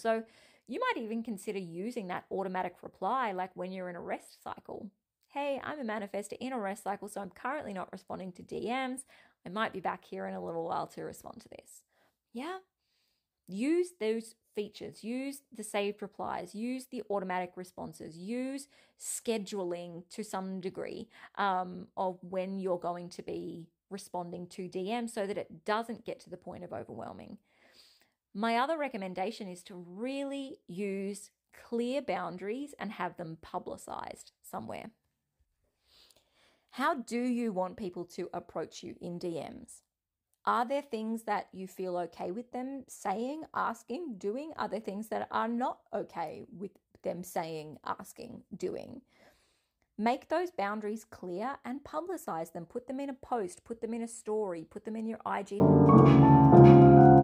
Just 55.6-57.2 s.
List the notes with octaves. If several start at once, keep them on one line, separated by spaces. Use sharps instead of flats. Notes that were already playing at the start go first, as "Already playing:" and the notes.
Already playing: F#2 D3 G3 A#3
C#6
D2 C#3 E3 D6
A5
D#2 C#3 F3 G#3 C4 F5
F5
F#5